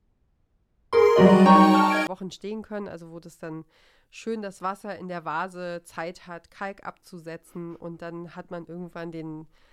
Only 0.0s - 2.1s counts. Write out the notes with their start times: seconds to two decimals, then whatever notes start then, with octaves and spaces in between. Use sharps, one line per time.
0.93 G#4 A#4 C6
1.16 F#3 G3 F#4 D5 D#5
1.46 D#4 C#5 G5 A#5 C#6
1.73 A5 F6
1.90 D#5 G#6 D7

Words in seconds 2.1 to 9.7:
Wochen stehen können, also wo das dann schön das Wasser in der Vase Zeit hat, Kalk abzusetzen und dann hat man irgendwann den,